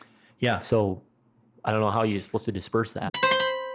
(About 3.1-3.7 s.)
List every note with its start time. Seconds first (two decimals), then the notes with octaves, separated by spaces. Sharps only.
3.14 B5
3.23 C5
3.31 C6
3.40 B5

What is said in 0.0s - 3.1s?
Yeah. So I don't know how you're supposed to disperse that.